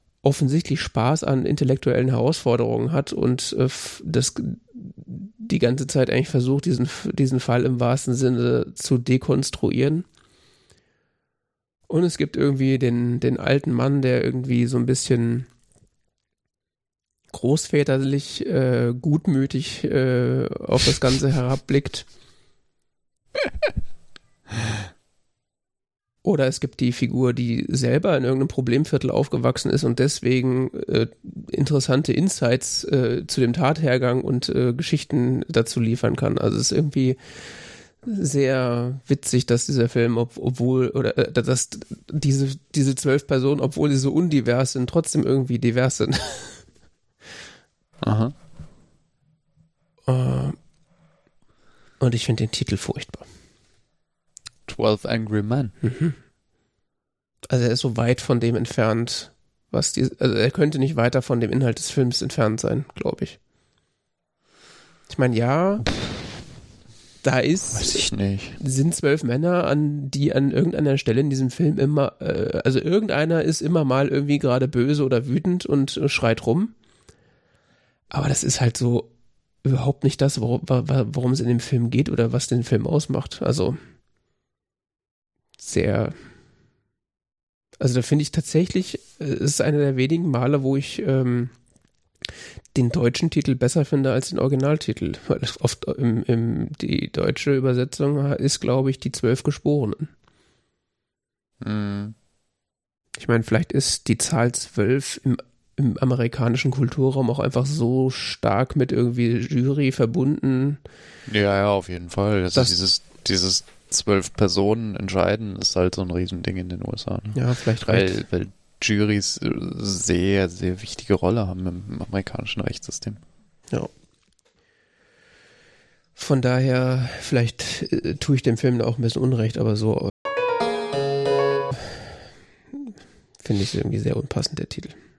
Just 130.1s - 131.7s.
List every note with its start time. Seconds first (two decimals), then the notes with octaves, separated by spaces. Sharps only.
130.25 C#5
130.37 B4
130.48 A#4
130.60 A#3 G#4
130.93 C#3
131.26 C#3 B4
131.39 C#5
131.51 B4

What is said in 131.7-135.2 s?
äh, finde ich es irgendwie sehr unpassend, der Titel.